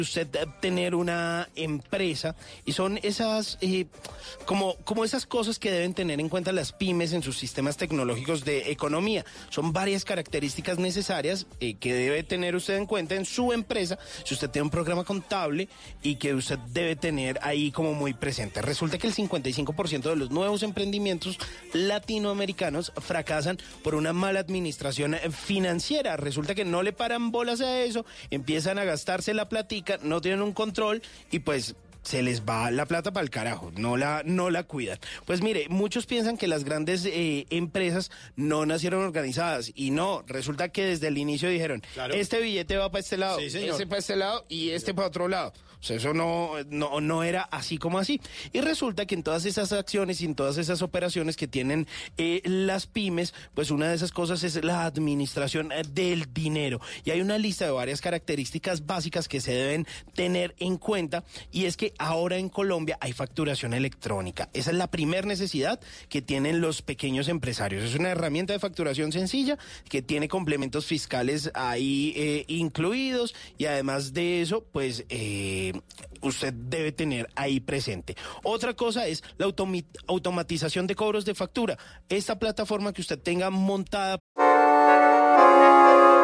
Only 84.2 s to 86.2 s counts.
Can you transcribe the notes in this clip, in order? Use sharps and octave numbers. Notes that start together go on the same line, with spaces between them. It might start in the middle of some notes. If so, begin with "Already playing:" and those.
D4 F#4 A4 A#4 C5
B4 C#5
A4
A#4
C#4 F4 G#4 C5 D5
C#5 D#5
C5 D5
C5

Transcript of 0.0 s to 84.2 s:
usted tener una empresa y son esas eh, como, como esas cosas que deben tener en cuenta las pymes en sus sistemas tecnológicos de economía. Son varias características necesarias eh, que debe tener usted en cuenta en su empresa si usted tiene un programa contable y que usted debe tener ahí como muy presente. Resulta que el 55% de los nuevos emprendimientos latinoamericanos fracasan por una mala administración financiera. Resulta que no le paran bolas a eso, empiezan a gastarse la platica, no tienen un control y pues se les va la plata para el carajo, no la, no la cuidan. Pues mire, muchos piensan que las grandes eh, empresas no nacieron organizadas y no, resulta que desde el inicio dijeron, Claro. este billete va para este lado, Sí, ese para este lado y este para otro lado. O sea, eso no, no, no era así como así. Y resulta que en todas esas acciones y en todas esas operaciones que tienen eh, las pymes, pues una de esas cosas es la administración eh, del dinero. Y hay una lista de varias características básicas que se deben tener en cuenta y es que ahora en Colombia hay facturación electrónica. Esa es la primera necesidad que tienen los pequeños empresarios. Es una herramienta de facturación sencilla que tiene complementos fiscales ahí eh, incluidos y además de eso, pues eh, usted debe tener ahí presente. Otra cosa es la automatización de cobros de factura. Esta plataforma que usted tenga montada